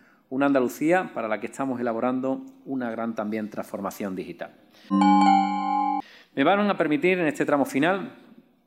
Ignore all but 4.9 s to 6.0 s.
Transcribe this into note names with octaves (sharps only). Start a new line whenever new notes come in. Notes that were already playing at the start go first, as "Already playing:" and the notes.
Already playing: G3 D4 C6
G#5
G#5
G5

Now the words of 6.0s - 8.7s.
Me van a permitir en este tramo final